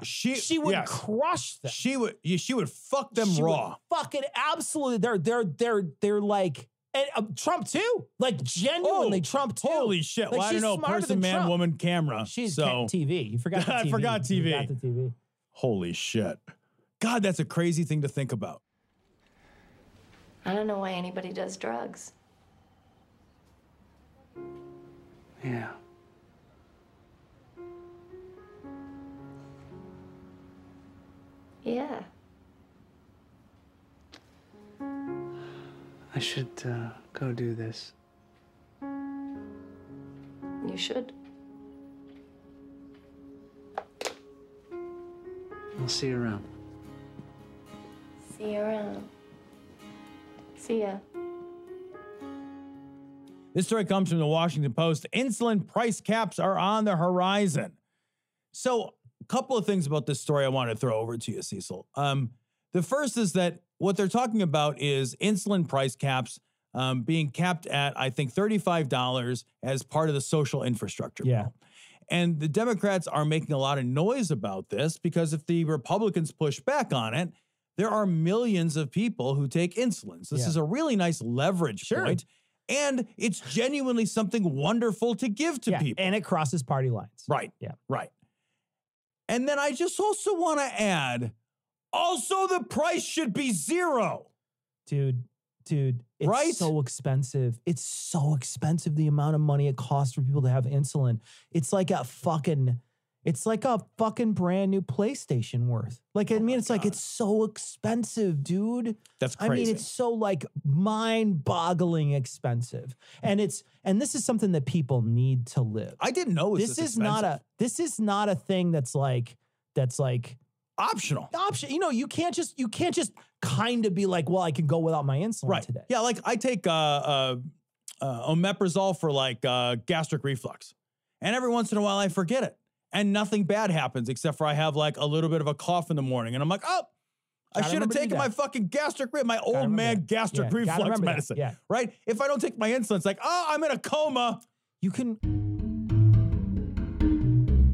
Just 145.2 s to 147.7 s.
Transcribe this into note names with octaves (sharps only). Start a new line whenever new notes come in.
G#2
A3
A2
E3
G2
C#4
E2
D#4
B2
C2